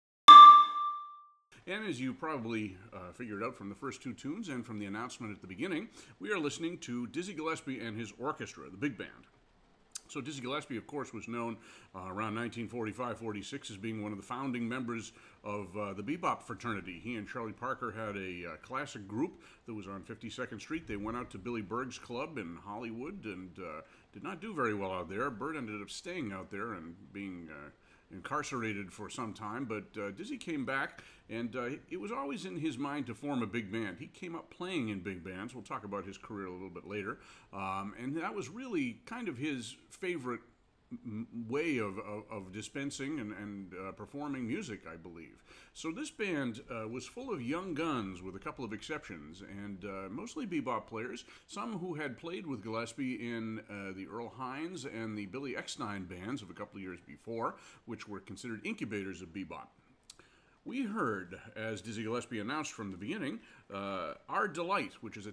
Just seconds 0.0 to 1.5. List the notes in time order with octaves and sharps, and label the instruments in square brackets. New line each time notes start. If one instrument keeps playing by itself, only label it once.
[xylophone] D6